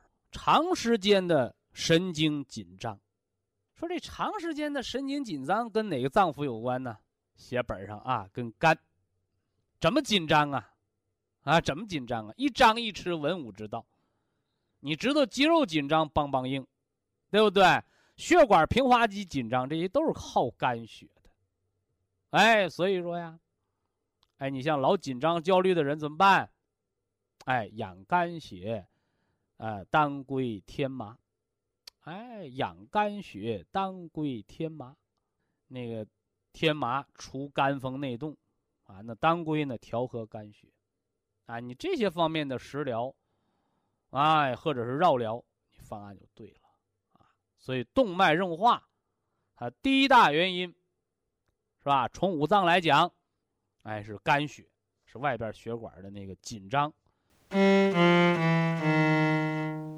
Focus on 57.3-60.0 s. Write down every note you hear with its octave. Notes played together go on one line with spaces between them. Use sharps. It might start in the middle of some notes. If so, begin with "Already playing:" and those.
G3
F3
E3
D#3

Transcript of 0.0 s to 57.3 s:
长时间的神经紧张。说这长时间的神经紧张跟哪个脏腑有关呢？写本上啊，跟肝。怎么紧张啊？啊，怎么紧张啊？一张一弛，文武之道。你知道肌肉紧张，梆梆硬，对不对？血管平滑肌紧张，这些都是耗肝血的。哎，所以说呀，哎，你像老紧张、焦虑的人怎么办？哎，养肝血，哎，当归天麻。哎，养肝血，当归天麻。那个天麻除肝风内动，啊，那当归呢调和肝血。啊，你这些方面的食疗。哎，或者是绕疗，你方案就对了啊。所以动脉硬化，它第一大原因，是吧？从五脏来讲，哎，是肝血，是外边血管的那个紧张。